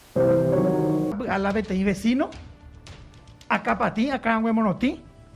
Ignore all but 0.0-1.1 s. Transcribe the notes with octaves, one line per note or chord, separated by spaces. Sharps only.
C2 C3 E3 G3 C5
D#3 F#3 C#5